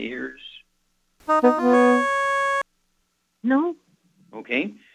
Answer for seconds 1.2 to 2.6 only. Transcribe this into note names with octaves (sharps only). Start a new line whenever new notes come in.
D#4
B3 D#4
B3 F4
C#5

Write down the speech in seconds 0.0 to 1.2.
ears?